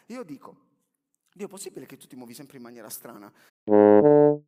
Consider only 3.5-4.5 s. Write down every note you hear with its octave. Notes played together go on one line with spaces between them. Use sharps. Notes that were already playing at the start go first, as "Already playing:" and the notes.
G#2
D3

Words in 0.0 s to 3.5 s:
Io dico, Dio è possibile che tu ti muovi sempre in maniera strana?